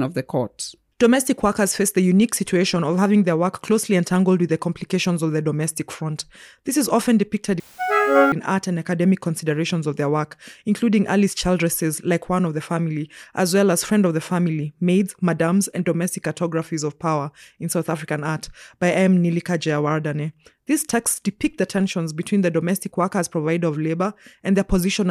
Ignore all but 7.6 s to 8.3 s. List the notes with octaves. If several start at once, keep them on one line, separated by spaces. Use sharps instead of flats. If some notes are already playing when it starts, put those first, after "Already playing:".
F#5
G#4 E5 G#5
C#4
C#5 F#5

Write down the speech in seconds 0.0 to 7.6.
of the court. Domestic workers face the unique situation of having their work closely entangled with the complications of the domestic front. This is often depicted